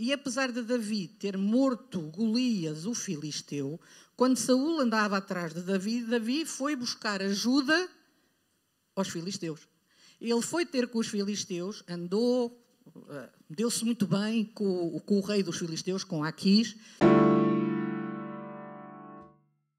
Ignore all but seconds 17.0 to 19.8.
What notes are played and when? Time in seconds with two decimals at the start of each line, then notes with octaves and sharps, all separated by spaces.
17.01 D3 G3 A3 E4 F4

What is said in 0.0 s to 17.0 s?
E apesar de Davi ter morto Golias, o filisteu, quando Saul andava atrás de Davi, Davi foi buscar ajuda aos filisteus. Ele foi ter com os filisteus, andou uh, deu-se muito bem com, com, o rei dos filisteus, com Aquis,